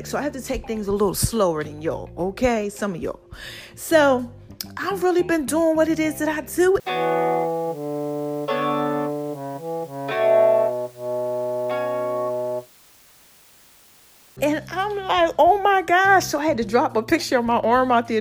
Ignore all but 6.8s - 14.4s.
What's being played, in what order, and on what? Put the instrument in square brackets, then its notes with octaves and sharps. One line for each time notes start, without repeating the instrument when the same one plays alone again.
[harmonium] E3 [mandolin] B3 D4 F#4 C#5
[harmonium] D3
[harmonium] D3 [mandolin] B3 D4 A4 C#5
[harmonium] C#3
E3
C#3
[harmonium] B2 [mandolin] A3 D4 F#4 C#5
[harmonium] B2
[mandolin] C#4 F#4 C#5